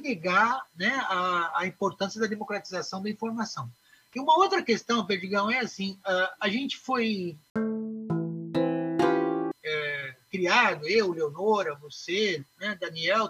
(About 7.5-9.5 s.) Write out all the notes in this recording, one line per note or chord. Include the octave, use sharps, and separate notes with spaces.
A3
E3
E3 C4
C#4 F4 G4 B4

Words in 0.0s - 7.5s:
negar né, a, a importância da democratização da informação? E uma outra questão, Perdigão, é assim: a gente foi